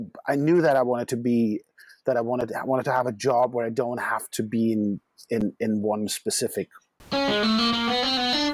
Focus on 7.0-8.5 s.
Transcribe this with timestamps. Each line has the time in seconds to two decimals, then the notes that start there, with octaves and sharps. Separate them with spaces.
7.14 C#4
7.28 G#3
7.43 A3
7.58 A#3
7.73 A#3
7.88 B3
8.03 C4
8.17 B3
8.33 D4